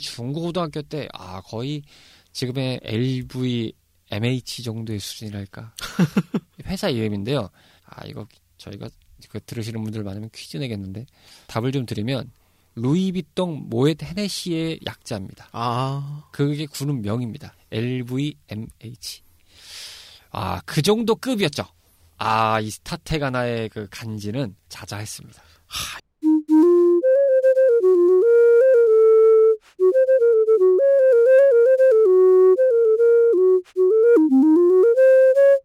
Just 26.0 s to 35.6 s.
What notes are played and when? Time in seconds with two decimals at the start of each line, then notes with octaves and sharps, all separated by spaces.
26.23 D#4
26.50 D#4
26.63 F4
27.03 C5
27.15 C#5
27.29 C5
27.43 C5
27.55 C5
27.69 A#4
27.82 F#4
27.95 F4
28.09 F#4
28.22 A#4
28.61 C5
28.74 A#4
28.87 A4
29.80 F#4
29.93 C5
30.07 C5
30.20 A#4
30.33 A4
30.47 A4
30.59 F#4
30.79 C#5
30.99 C5
31.13 A#4
31.26 C5
31.39 C#5
31.52 A#4
31.66 C5
31.78 C5
31.92 A4
32.06 F#4
32.57 C5
32.71 A#4
32.85 A4
32.98 A#4
33.33 F4
33.38 F#4
33.77 F#4
33.91 A4
34.03 A#4
34.17 D#4
34.30 C4
34.43 D#4
34.56 F4
34.70 F#4
34.83 A#4
34.96 C5
35.35 C#5